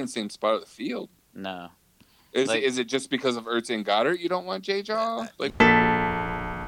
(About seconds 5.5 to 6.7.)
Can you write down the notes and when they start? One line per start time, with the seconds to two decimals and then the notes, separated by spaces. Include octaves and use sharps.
5.60 A#1 A#3 A4 B6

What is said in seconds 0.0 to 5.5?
the same spot of the field. No. Is, Like- is it just because of Ertz and Goedert you don't want J Jaw? Uh, like